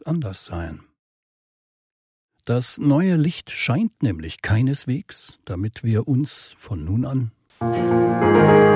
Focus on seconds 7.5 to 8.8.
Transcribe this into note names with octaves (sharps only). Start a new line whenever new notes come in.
A#2
F3
A#2
F3
G#2 G#4
D#3 A#4
G#4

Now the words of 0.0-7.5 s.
anders sein. Das neue Licht scheint nämlich keineswegs, damit wir uns von nun an